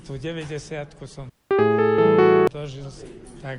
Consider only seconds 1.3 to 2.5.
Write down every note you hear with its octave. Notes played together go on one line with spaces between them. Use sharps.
G4
A2 G#4
A4
E3 G3 A4
F#4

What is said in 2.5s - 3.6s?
dožil, tak